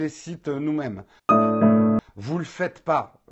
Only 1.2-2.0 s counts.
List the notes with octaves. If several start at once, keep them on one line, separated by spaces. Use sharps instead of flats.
A2 A3 D4 D#6
A2 A3 D4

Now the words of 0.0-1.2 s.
les sites nous-mêmes.